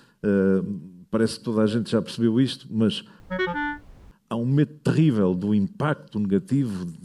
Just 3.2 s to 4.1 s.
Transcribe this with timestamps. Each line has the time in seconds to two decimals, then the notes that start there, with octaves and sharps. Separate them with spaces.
3.31 F#3
3.38 F#4
3.46 F3
3.54 D4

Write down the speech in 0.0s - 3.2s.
Uh, parece que toda a gente já percebeu isto, mas